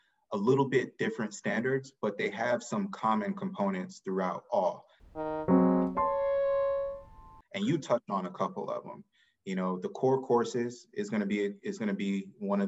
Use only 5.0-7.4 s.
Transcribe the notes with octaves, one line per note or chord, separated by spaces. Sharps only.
D#3
F#3 G#3 C4
C#5 A5 C6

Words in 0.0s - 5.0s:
a little bit different standards, but they have some common components throughout all.